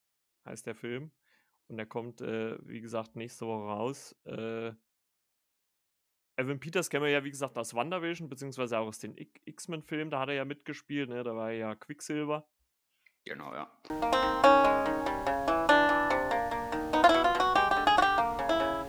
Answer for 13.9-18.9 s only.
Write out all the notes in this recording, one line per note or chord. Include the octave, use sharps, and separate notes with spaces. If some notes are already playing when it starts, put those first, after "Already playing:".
Already playing: D#3
A#3
C4
D#3
D#3 C#4
G#3
D#3
G3
C#3
E3
E3 D4
E3
C3
A#3
A#3
D#3
B3 D#4
F4
E4
B2
F4
B2
F#4
G#3 G4
G4
D3
G#4
D3 F#4
G4
A#3
C#3
E4
C#3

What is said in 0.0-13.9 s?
heißt der Film. Und der kommt, äh, wie gesagt, nächste Woche raus. Äh, Evan Peters kennen wir ja, wie gesagt, aus WandaVision, beziehungsweise auch aus den X-Men-Filmen. Da hat er ja mitgespielt, ne? Da war er ja Quicksilver. Genau, ja.